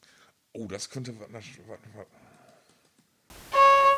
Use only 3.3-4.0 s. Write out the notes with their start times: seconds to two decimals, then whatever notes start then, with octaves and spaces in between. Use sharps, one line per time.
3.54 C#5